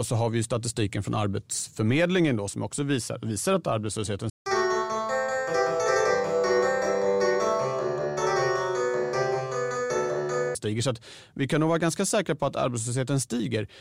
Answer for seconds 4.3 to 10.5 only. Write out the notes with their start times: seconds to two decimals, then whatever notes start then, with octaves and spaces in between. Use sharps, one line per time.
4.46 G4
4.51 A3 F#4
4.70 A3
4.90 A3
5.09 C4
5.29 C4
5.48 E3
5.54 G4
5.67 E3
5.80 A4
5.86 C4 G4
5.96 A4
6.05 G2 G4
6.24 E3
6.44 G2 F#4
6.63 C4
6.82 G2 E4
7.02 G2
7.20 G2 F#4
7.40 A3 E4
7.59 C3
7.79 D2
7.98 D2
8.17 F#3 A4
8.27 G4
8.36 C3 F#4
8.56 F#3
8.75 B3
8.94 D2
9.13 C3 G4
9.32 C3
9.52 B3
9.71 B3
9.90 D2 A4
10.10 D2
10.29 B3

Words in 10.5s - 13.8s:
stiger. Så att vi kan nog vara ganska säkra på att arbetslösheten stiger.